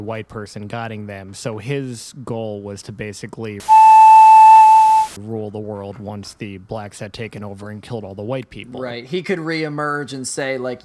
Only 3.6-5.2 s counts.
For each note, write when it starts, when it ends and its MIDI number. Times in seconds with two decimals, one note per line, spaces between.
3.69 5.01 81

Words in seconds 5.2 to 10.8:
rule the world once the blacks had taken over and killed all the white people. Right. He could reemerge and say like